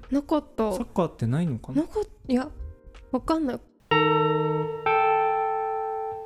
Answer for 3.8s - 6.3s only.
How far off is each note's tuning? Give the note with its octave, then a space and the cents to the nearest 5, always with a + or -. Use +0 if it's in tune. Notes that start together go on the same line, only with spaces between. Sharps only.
D#3 +0 A4 +25 A#5 +0
A4 +0 G5 +0